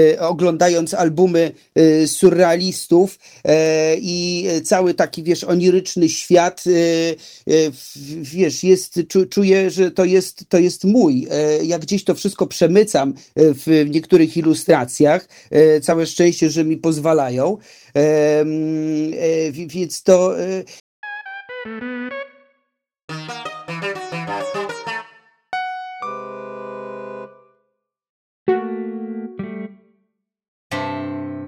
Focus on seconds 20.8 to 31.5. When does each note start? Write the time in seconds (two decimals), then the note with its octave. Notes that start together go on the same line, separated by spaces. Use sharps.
21.03 G#5
21.26 G5
21.49 B4
21.65 A3
21.81 B3
22.11 C#5
23.09 D#3
23.28 A#3
23.45 D#5
23.68 E3
23.82 G3
23.95 F#4
24.12 E3
24.27 G2
24.40 C#5
24.54 G3
24.69 A#4
24.87 A3
25.53 F#5
26.02 C3 G#3 B4 D6
28.48 A3 A#3 F#4
29.39 G3 A3
30.71 G2 C3 A4 E5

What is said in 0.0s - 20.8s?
oglądając albumy surrealistów i cały taki, wiesz, oniryczny świat wiesz, jest, czuję, że to jest, to jest mój. E, ja gdzieś to wszystko przemycam e, w niektórych ilustracjach. Całe szczęście, że mi pozwalają. Więc to,